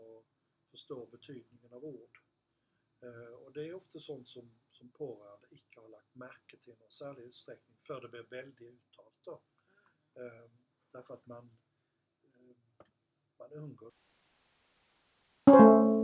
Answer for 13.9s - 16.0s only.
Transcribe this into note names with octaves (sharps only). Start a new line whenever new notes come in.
C#4
C5
A3